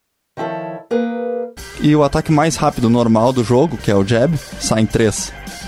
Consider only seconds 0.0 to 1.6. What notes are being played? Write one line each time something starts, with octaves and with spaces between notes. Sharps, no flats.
D#3 F3 E4 A4 C#5
A#3 G#4 A#4 B4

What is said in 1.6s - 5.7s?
e o ataque mais rápido normal do jogo, que é o jab, sai em 3.